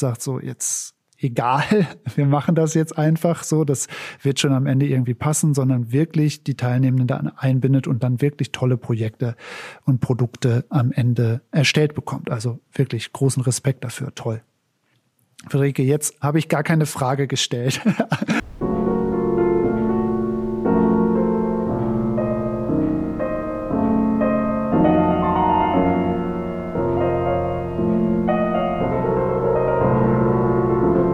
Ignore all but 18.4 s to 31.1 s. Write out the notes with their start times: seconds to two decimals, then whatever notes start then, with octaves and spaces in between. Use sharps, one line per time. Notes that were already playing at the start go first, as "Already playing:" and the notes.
18.61 C#2 C#3 F#3 A3 F#4
18.86 F#4 A#4
19.12 F4 A4
19.37 F4 A4
19.63 A#2 A3 F#4
19.89 F#4
20.65 F#2 F3 A3 F#4 A#4
21.15 A4 C5
21.66 C2 A#2 A3
22.17 C5 D#5
22.68 F#2 D#3 A#3
23.19 C5 D#5
23.70 F#2 C#3 A3
24.21 C5 D#5
24.72 F2 D#3 F#3 A#3 F5 A5
24.84 D#5 F#5
24.97 F5 A5
25.10 F5 A5
25.22 A5 C6
25.35 F#5 A#5
25.48 F5 A5
25.60 F5 A5
25.73 F#2 F3 A#3 C#5 F5
26.75 F2 C3 F3 A#4 C#5
26.97 F5
27.00 C5 D#5
27.26 C#5 F5
27.78 A2 F3 A#3
28.28 D#5 F#5
28.54 C#5 F5
28.78 C2 C3 F#3 A4 C5
28.92 A4 C5
29.04 F#4 A#4
29.17 A4 C5
29.29 A4 C5
29.42 A#4 C#5
29.55 C5 D#5
29.68 A#4 C#5
29.80 C2 A#2 F#3 A3 A4 C5
29.94 F#4 A#4
30.06 F4 A4
30.18 F#4
30.32 F#4
30.44 F4
30.57 F#4
30.69 F4 A4
30.82 C#2 C3 F3
30.95 A4 C5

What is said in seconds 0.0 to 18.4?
sagt, so jetzt egal, wir machen das jetzt einfach so, das wird schon am Ende irgendwie passen, sondern wirklich die Teilnehmenden da einbindet und dann wirklich tolle Projekte und Produkte am Ende erstellt bekommt. Also wirklich großen Respekt dafür, toll. Friederike, jetzt habe ich gar keine Frage gestellt.